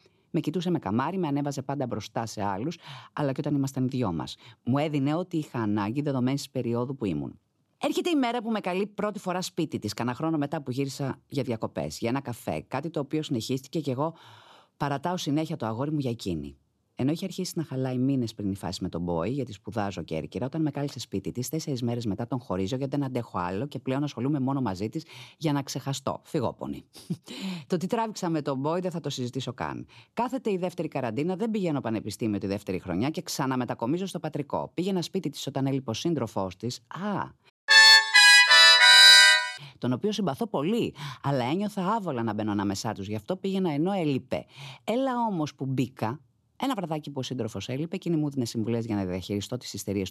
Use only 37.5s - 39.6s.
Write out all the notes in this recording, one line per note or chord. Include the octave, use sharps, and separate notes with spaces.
G#4 C#5 A5
G#5 B5
B4 D5 E5 A5 B5
D#5 F#5 G5 B5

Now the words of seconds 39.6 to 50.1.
τον οποίο συμπαθώ πολύ, αλλά ένιωθα άβολα να μπαίνω ανάμεσά τους, γι' αυτό πήγαινα ενώ έλειπε. Έλα όμως που μπήκα, ένα βραδάκι που ο σύντροφος έλειπε, εκείνη μου έδινε συμβουλές για να διαχειριστώ τις ιστερίες